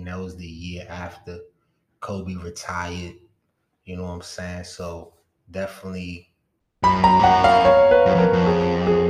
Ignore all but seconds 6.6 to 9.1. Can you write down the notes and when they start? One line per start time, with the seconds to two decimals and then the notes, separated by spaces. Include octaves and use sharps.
6.83 F#2 B5
7.04 A#5
7.19 G#2
7.24 F#2 F#5
7.44 F5
7.65 C#5
7.91 B4
8.06 F#2
8.11 B4
8.15 F2 A#4
8.33 F2
8.46 G#4
8.87 G#4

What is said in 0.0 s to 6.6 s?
That was the year after Kobe retired. You know what I'm saying? So definitely